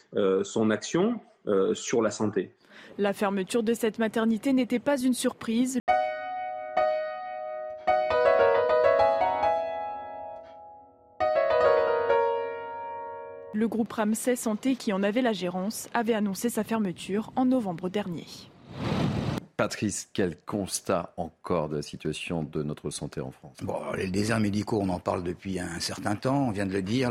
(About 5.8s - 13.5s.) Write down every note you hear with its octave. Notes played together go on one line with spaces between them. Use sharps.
D#5 F#5
D#5 F#5
D#5 F#5
B4 D#5
C#5 E5
A#4 C#5
B4 D#5
B4 D#5
C#5 E5
E5 G#5
F#5 A#5
E5 G#5
D#5 F#5
C#5 E5
B4 D#5
D#5
A#4 C#5
B4
A#4
A#4 C#5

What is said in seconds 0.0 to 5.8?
euh, son action sur la santé. La fermeture de cette maternité n'était pas une surprise.